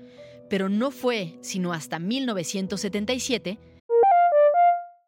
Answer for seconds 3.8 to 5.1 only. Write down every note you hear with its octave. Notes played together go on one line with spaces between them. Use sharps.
A#4
G5
F5
D5
F5